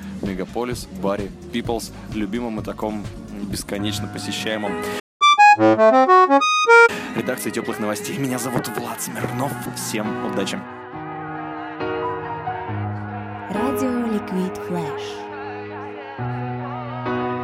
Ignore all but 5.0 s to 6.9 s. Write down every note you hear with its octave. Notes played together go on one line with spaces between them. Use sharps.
D6
G#5
A2
A3
C4
F#4
C#4
D#6
A#4